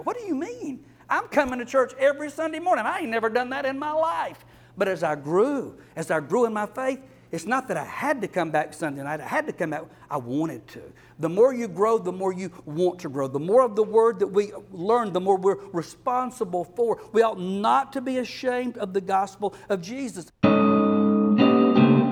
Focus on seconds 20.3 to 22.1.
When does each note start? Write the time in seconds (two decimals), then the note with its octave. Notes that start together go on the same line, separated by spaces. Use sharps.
20.44 G#3 C#4 D#4 A4 C#5 D#5
21.38 A#3 B3 C#4 G4 D#5
21.76 C#3 A3 A#3 C4 D4 G4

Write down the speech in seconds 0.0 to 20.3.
What do you mean? I'm coming to church every Sunday morning. I ain't never done that in my life. But as I grew, as I grew in my faith, it's not that I had to come back Sunday night. I had to come back. I wanted to. The more you grow, the more you want to grow. The more of the word that we learn, the more we're responsible for. We ought not to be ashamed of the gospel of Jesus.